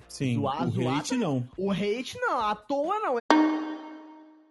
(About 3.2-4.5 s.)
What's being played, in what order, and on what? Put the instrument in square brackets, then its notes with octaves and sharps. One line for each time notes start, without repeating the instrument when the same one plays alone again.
[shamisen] D#4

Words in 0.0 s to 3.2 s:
Sim, Zoar, o zoar, hate não. O hate não, à toa não.